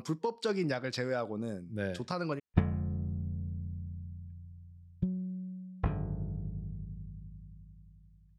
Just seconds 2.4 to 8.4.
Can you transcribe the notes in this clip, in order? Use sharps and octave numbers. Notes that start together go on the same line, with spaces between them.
F1 F2 D3 G#3
F#3
G#1 F#2 D3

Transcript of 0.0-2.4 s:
불법적인 약을 제외하고는 네. 좋다는 건